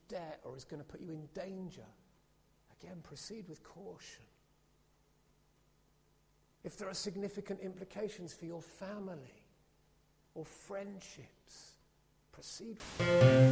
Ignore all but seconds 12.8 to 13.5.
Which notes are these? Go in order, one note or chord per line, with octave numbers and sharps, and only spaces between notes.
F3
C3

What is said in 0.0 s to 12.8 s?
debt or is going to put you in danger, again, proceed with caution. If there are significant implications for your family or friendships, proceed